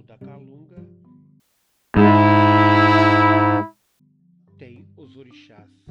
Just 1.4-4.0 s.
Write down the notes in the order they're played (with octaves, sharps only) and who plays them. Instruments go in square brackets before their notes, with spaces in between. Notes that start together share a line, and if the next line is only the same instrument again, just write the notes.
[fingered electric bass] G#2 [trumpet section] E4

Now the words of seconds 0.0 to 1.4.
da calunga,